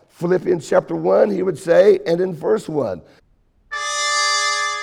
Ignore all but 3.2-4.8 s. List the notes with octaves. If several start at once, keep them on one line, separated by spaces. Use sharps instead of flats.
G#4 D5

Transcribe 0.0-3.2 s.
Philippians chapter 1, he would say, and in verse 1,